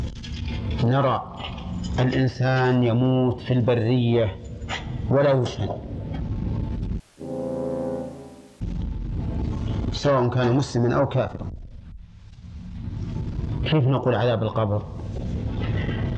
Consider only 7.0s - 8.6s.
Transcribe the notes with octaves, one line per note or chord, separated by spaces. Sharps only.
E2 C#3 G3 C4